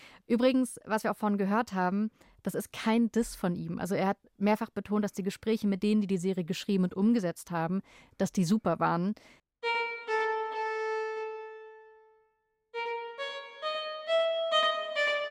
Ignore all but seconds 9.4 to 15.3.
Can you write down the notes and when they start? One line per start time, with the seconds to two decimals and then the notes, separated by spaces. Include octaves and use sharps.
9.63 A#4
10.08 A4
10.52 A4
12.74 A#4
13.19 C#5
13.63 D#5
14.07 E5
14.52 D#5
14.96 D5